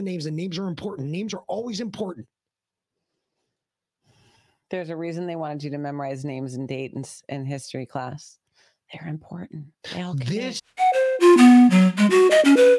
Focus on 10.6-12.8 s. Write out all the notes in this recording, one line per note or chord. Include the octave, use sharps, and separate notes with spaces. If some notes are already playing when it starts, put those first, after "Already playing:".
F#5
C5
F4
B3
F#3
G#3
F#4
D#5
C#4
B4